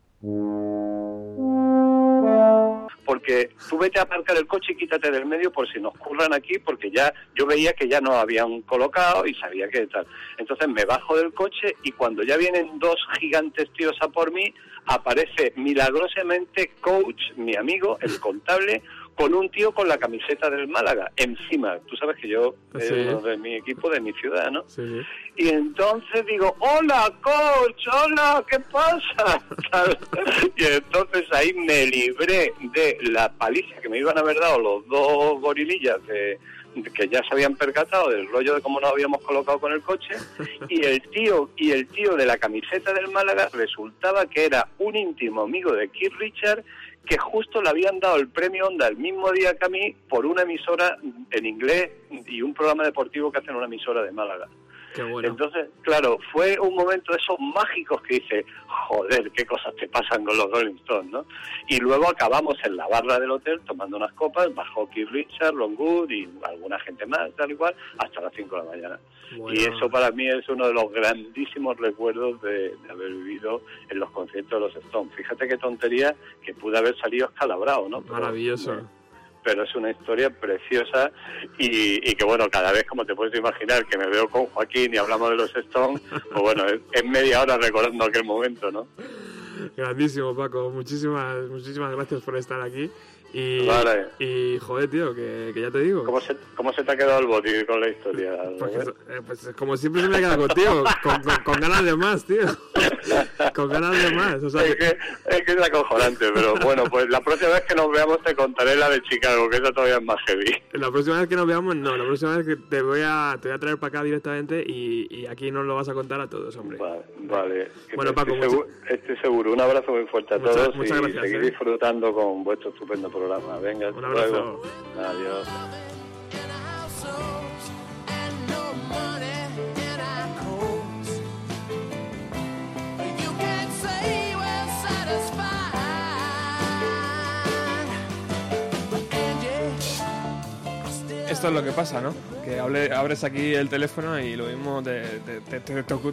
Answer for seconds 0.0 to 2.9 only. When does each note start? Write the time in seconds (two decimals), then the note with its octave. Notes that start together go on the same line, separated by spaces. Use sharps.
0.24 G#2
1.38 C4
2.22 A3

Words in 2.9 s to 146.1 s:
porque tú vete a aparcar el coche y quítate del medio por si nos curran aquí porque ya yo veía que ya no habían colocado y sabía que tal. Entonces me bajo del coche y cuando ya vienen dos gigantes tíos a por mí, aparece milagrosamente Coach, mi amigo, el contable, con un tío con la camiseta del Málaga encima. Tú sabes que yo Sí. soy uno de mi equipo, de mi ciudad, ¿no? Sí. Y entonces digo, hola, coach, hola, ¿qué pasa? Y entonces ahí me libré de la paliza que me iban a haber dado los dos gorilillas de que ya se habían percatado del rollo de cómo nos habíamos colocado con el coche y el tío y el tío de la camiseta del Málaga resultaba que era un íntimo amigo de Keith Richard que justo le habían dado el premio Onda el mismo día que a mí por una emisora en inglés y un programa deportivo que hacen una emisora de Málaga. Qué bueno. Entonces, claro, fue un momento de esos mágicos que dice, joder, qué cosas te pasan con los Rolling Stones, ¿no? Y luego acabamos en la barra del hotel tomando unas copas, bajó Keith Richard, Ron Wood y alguna gente más, tal y cual, hasta las 5 de la mañana. Bueno. Y eso para mí es uno de los grandísimos recuerdos de, de haber vivido en los conciertos de los Stones. Fíjate qué tontería que pude haber salido escalabrado, ¿no? Maravilloso. pero es una historia preciosa y, y que bueno, cada vez como te puedes imaginar que me veo con Joaquín y hablamos de los Stones, pues bueno, es media hora recordando aquel momento, ¿no? Grandísimo, Paco. Muchísimas, muchísimas gracias por estar aquí. Y, Vale. y joder, tío, que, que ya te digo. ¿Cómo se, cómo se te ha quedado el boti con la historia? Pues, que- eh, pues como siempre se me queda contigo, con, con- con ganas de más, tío. con ganas de más. O sea, es, que, es que es acojonante, pero bueno, pues la próxima vez que nos veamos te contaré la de Chicago, que esa todavía es más heavy. la próxima vez que nos veamos, no, la próxima vez que te voy a, te voy a traer para acá directamente y, y aquí nos lo vas a contar a todos, hombre. Vale, vale. Bueno, estoy, Paco, mucho- seguro, estoy seguro. Un abrazo muy fuerte a Muchas- todos muchas y gracias, seguir ¿eh? disfrutando con vuestro estupendo programa. Venga, Un abrazo. luego. Adiós. Esto es lo que pasa, ¿no? Que hable- abres aquí el teléfono y lo mismo te, te, te- te- te ocu-